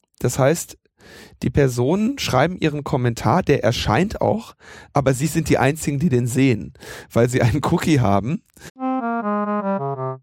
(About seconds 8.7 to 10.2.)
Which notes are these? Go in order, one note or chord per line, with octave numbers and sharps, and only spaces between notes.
C4
A#3
G#3
G#3
G3
C#3
C3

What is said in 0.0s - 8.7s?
Das heißt, die Personen schreiben ihren Kommentar, der erscheint auch, aber sie sind die einzigen, die den sehen, weil sie einen Cookie haben